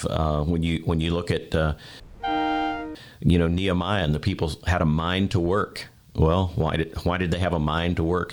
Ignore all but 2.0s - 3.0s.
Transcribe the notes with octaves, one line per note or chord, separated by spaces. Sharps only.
D#4 A#4 F5 G5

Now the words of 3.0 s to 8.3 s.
you know Nehemiah and the people had a mind to work. Well, why did why did they have a mind to work?